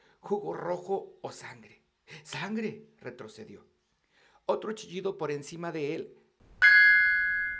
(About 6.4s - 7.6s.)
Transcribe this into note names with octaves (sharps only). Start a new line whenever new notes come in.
F#6 G#6 C7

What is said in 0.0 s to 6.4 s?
Jugo rojo o sangre. ¡Sangre! retrocedió. Otro chillido por encima de él